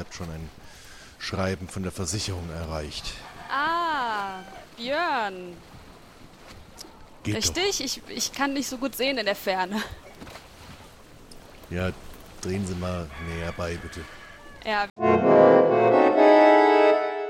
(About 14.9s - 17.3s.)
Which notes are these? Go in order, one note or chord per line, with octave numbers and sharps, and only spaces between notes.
F#2 B2 A3 F4 F#4
B2 D#3 E3 G#3 A#3 C4
A#2 A3 A#3 C4 F#4
C4 C#4 D#4 F#4 A4 E5
D#4 E4 G#4 A4 E5 F#5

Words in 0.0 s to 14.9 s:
hat schon ein Schreiben von der Versicherung erreicht. Ah, Björn. Geht Richtig? Ich, ich kann nicht so gut sehen in der Ferne. Ja, drehen Sie mal näher bei, bitte. Ja,